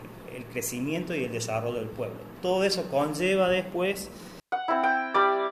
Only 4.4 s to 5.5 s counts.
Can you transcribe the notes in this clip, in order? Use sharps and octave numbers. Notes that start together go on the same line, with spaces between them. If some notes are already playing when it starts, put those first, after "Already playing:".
F#5
C4 E4
G5
G3 D5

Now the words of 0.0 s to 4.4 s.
el, crecimiento y el desarrollo del pueblo. Todo eso conlleva después